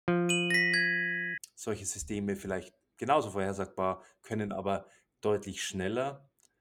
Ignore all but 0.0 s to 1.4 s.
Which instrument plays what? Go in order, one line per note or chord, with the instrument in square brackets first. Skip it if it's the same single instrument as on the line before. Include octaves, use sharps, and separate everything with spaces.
[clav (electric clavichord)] F3
[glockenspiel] D#7 F#7
A#6 B6
G#6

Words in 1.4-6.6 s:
solche Systeme vielleicht genauso vorhersagbar, können aber deutlich schneller,